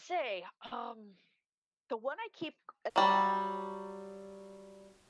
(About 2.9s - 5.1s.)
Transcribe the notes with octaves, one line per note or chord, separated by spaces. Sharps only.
F#3 G3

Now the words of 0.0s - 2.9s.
say, um, the one I keep. I